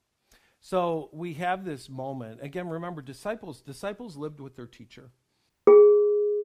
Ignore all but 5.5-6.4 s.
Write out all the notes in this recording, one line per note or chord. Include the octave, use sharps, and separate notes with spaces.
G#4